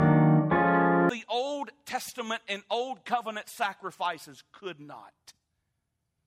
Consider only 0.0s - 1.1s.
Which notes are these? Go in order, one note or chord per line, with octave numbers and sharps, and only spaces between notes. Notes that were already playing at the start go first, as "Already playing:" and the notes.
Already playing: D#3 F#3 A#3 D4
F3 G#3 C#4 F4 A4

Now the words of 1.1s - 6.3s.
the Old Testament and Old Covenant sacrifices could not